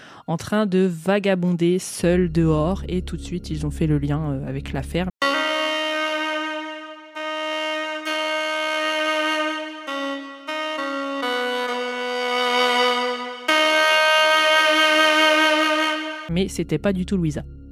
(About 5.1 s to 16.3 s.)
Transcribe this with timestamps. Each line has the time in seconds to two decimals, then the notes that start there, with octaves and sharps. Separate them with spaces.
5.22 C#4
5.34 D#4
7.16 D#4
8.06 D#4
9.87 C#4
10.48 D#4
10.78 C#4
11.22 B3
11.68 B3
13.49 D#4